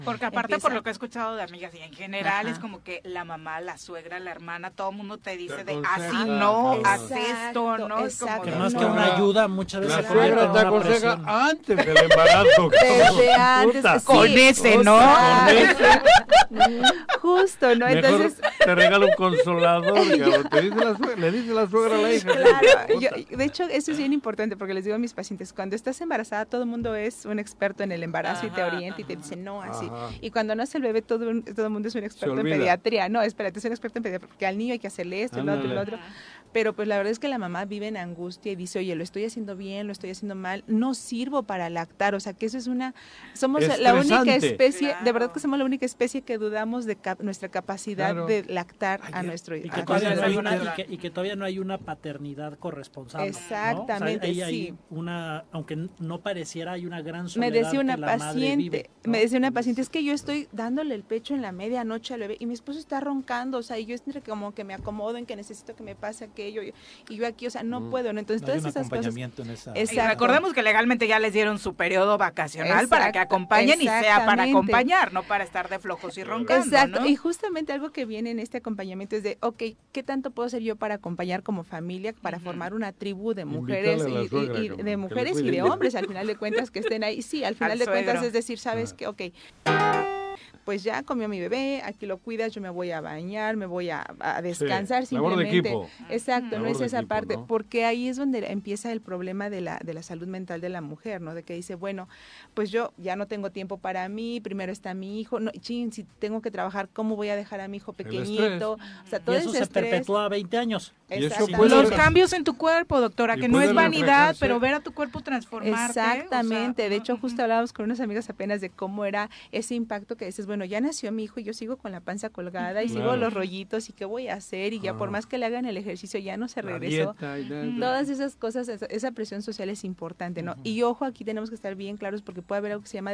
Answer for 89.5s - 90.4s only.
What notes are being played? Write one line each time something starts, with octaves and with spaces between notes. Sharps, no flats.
D#3 G#3 B3 D#4 G4
G#4
G4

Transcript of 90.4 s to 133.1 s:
pues ya comió mi bebé, aquí lo cuidas, yo me voy a bañar, me voy a, descansar simplemente. Exacto, no es esa parte porque ahí es donde empieza el problema de la, de la salud mental de la mujer, ¿no? De que dice, bueno, pues yo ya no tengo tiempo para mí, primero está mi hijo, no, chin, si tengo que trabajar, ¿cómo voy a dejar a mi hijo pequeñito? O sea, todo y eso se perpetúa a 20 años. Los cambios en tu cuerpo, doctora, que no es vanidad, pero ver a tu cuerpo transformarse. Exactamente, de hecho justo hablábamos con unas amigas apenas de cómo era ese impacto que dices, bueno, ya nació mi hijo y yo sigo con la panza colgada y sigo los rollitos y qué voy a hacer y ya por más que le hagan el ejercicio ya no se regresó. Todas esas cosas, esa presión social es importante, ¿no? Y ojo, aquí tenemos que estar bien claros porque puede haber algo que se llama